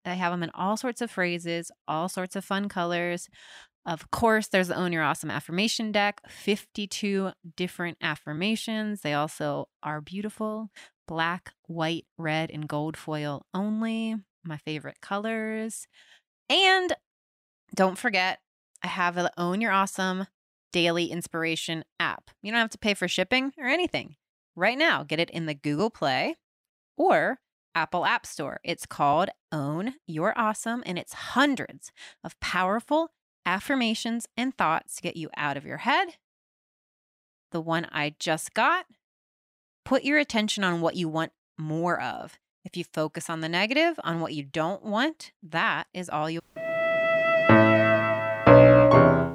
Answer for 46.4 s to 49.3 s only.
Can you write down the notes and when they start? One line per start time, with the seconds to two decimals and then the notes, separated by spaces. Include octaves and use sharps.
46.61 E5
47.49 A2
48.47 B1 D4 C#5 D#5
48.91 E2 C3 C#6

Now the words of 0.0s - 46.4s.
I have them in all sorts of phrases, all sorts of fun colors. Of course, there's the Own Your Awesome affirmation deck, 52 different affirmations. They also are beautiful black, white, red, and gold foil only. My favorite colors. And don't forget, I have the Own Your Awesome daily inspiration app. You don't have to pay for shipping or anything right now. Get it in the Google Play or Apple App Store. It's called Own Your Awesome, and it's hundreds of powerful affirmations and thoughts to get you out of your head. The one I just got put your attention on what you want more of. If you focus on the negative, on what you don't want, that is all you